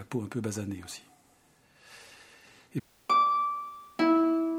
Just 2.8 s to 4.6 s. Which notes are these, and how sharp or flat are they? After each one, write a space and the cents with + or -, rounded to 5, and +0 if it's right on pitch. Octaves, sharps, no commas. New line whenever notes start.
D6 -15
E4 -15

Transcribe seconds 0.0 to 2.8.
peau un peu basanée aussi. Et